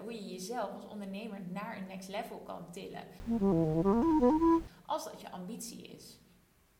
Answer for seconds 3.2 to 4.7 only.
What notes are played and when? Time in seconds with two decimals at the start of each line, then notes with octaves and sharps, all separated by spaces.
3.27 A#3
3.40 G3
3.52 E3
3.64 D#3
3.75 E3
3.84 G3
3.93 A#3
4.02 E4
4.11 D#4
4.21 B3
4.30 D#4
4.39 E4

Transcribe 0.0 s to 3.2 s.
Hoe je jezelf als ondernemer naar een next level kan tillen,